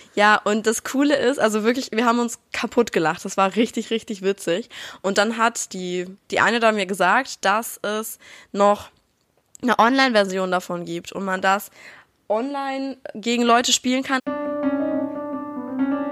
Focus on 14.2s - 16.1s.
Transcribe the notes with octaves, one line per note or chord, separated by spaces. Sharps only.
D4
D4
C#4
D#4
C#4
D4
D4
D4
B3
C4
C#4
D4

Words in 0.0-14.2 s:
Ja, und das Coole ist, also wirklich, wir haben uns kaputt gelacht. Das war richtig, richtig witzig. Und dann hat die, die eine da mir gesagt, dass es noch eine Online-Version davon gibt und man das online gegen Leute spielen kann.